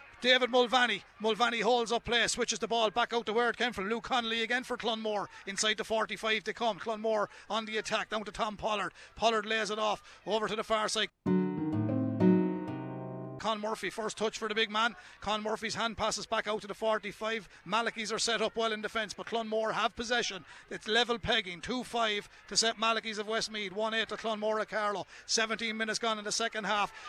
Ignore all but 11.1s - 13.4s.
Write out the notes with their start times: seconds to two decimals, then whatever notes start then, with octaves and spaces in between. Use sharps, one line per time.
11.26 D3 F#3
11.57 D#3
11.72 A2
11.89 C4
12.20 F#3 D#4
12.68 C3